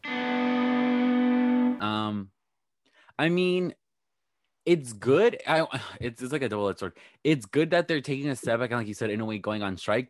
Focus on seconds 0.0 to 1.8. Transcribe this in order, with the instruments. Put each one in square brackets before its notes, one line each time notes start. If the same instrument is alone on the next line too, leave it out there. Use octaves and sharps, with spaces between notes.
[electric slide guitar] B3 D4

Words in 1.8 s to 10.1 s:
Um, I mean, it's good. I it's it's like a double edged sword. It's good that they're taking a step back, and like you said, in a way, going on strike.